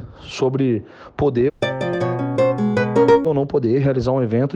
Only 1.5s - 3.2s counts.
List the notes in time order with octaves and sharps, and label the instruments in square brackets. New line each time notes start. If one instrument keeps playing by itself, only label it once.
[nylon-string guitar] C3 D5
F3 D5
D5
B2 C#5
C#4
B2 C5
G#3
B2 B4
C#4 A#4
A#4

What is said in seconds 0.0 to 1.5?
sobre poder